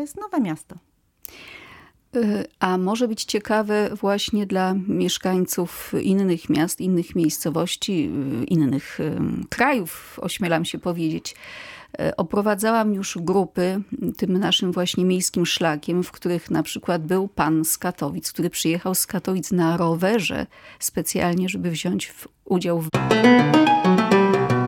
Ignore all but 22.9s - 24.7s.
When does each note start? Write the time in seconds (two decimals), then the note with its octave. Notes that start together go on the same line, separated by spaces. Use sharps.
22.94 C2
23.11 A3
23.24 B3
23.39 D3
23.54 D#4
23.67 G#5
23.84 F#3
23.98 A3
24.11 G3
24.33 C2
24.50 B2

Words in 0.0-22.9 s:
jest nowe miasto. Y, a może być ciekawe właśnie dla mieszkańców innych miast, innych miejscowości, y, innych krajów, ośmielam się powiedzieć. E, oprowadzałam już grupy tym naszym właśnie miejskim szlakiem, w których na przykład był pan z Katowic, który przyjechał z Katowic na rowerze specjalnie, żeby wziąć w udział w